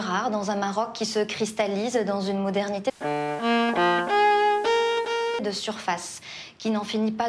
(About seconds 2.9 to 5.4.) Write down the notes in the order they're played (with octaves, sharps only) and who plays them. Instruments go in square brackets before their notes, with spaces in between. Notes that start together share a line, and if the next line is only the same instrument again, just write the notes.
[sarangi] D3
A#3
F3
G#4
A#4
A#4